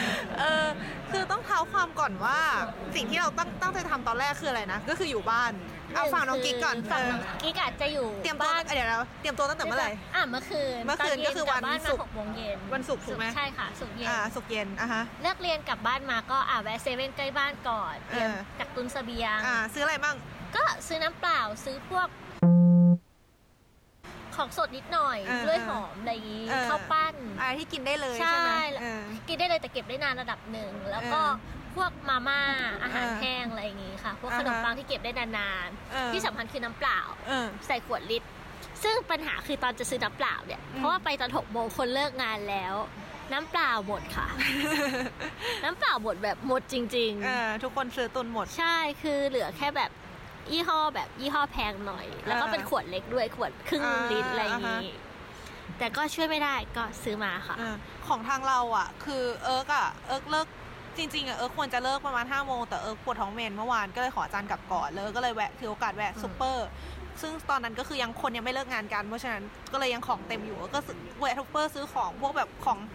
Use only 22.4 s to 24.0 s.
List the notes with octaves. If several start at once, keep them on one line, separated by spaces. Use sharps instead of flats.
F3